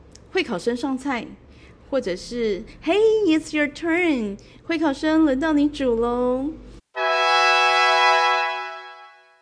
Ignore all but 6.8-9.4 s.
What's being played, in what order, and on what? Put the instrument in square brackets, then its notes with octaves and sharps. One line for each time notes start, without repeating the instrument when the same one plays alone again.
[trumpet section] F#4 B4 E5 G#5